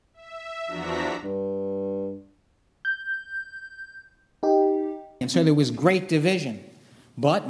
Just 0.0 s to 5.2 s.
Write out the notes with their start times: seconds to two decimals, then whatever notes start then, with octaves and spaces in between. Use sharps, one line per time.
0.14 E5
0.67 E2 F3 D4 F#4 A#5 B6
1.24 G2
2.85 G6
4.43 D#4 G4